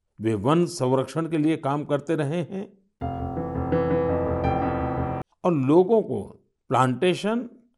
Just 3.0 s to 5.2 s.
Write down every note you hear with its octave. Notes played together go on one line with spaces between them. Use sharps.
F1 F5
F1
E3
F1
E3
E3
F2
F1
F1 G5
F2
F1
F1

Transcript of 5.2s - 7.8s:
और लोगों को प्लांटेशन